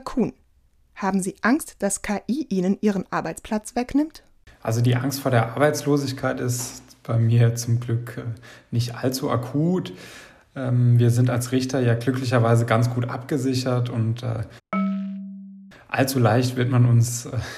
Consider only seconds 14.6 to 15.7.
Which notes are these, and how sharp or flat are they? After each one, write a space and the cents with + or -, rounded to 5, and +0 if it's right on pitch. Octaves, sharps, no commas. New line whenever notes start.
G3 -10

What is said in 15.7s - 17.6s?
allzu leicht wird man uns äh,